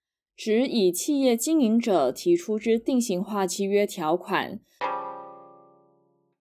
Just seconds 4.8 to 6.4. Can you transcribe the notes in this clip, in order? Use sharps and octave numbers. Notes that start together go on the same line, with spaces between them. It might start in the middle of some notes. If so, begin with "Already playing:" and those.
C#3 F3 G3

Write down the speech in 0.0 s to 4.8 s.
指以企业经营者提出之定型化契约条款。